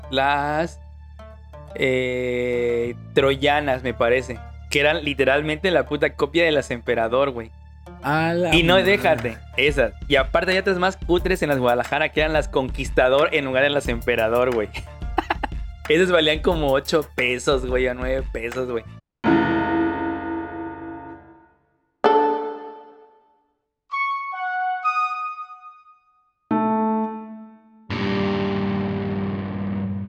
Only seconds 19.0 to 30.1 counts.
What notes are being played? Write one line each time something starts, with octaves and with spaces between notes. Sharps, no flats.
F1 C#2 E3
D4 A4
C#6
F#5
D#6
A3
G2 A#2 G3